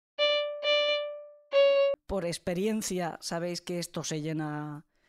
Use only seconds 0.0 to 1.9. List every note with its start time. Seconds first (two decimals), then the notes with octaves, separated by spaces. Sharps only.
0.19 D5
0.64 D5
1.52 C#5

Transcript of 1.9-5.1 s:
Por experiencia sabéis que esto se llena